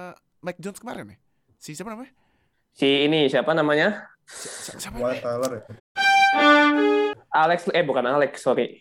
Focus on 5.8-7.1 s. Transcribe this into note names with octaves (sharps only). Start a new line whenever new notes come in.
G5
D4
G#4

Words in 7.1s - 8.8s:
Alex eh bukan Alex, sorry.